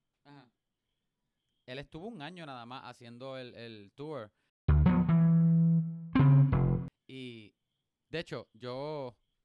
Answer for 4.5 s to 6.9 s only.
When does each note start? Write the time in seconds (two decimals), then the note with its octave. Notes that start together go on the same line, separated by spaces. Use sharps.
4.68 D2
4.86 F3 F#3 A#3 B3
5.09 E3
6.15 C#3 C4
6.52 F1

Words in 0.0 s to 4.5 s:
Ajá. Él estuvo un año nada más haciendo el, el tour.